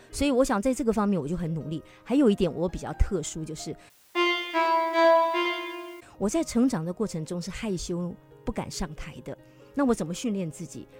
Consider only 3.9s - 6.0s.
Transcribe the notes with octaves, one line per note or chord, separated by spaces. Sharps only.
F4
E4
E4
F4